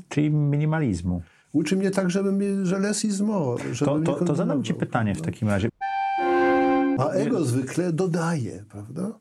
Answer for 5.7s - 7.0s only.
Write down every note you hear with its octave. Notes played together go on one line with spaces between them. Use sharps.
G5 A5
C#4 F4 C5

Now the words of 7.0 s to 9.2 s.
A ego nie... zwykle dodaje, prawda?